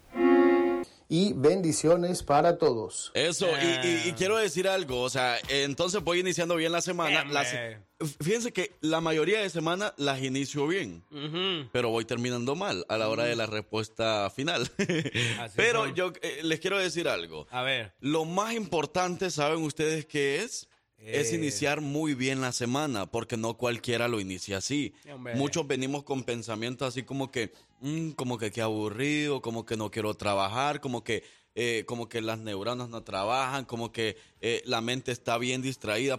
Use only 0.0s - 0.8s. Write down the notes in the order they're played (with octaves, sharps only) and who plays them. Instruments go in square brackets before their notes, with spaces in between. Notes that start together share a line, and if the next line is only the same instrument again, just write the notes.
[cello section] C4 C#4 F4